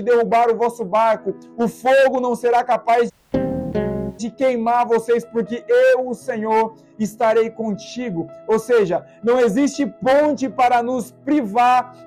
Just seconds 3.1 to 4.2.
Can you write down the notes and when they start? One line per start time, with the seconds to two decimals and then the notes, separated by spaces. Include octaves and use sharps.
3.34 E1 D#2 G3 C4
3.75 C2 F#3 G#3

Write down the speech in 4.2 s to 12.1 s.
de queimar vocês, porque eu, o Senhor, estarei contigo. Ou seja, não existe ponte para nos privar